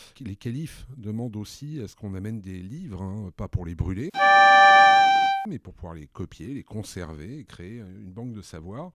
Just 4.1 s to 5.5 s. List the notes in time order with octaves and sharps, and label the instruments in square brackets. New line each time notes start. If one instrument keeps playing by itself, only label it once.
[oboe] D5 [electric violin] G5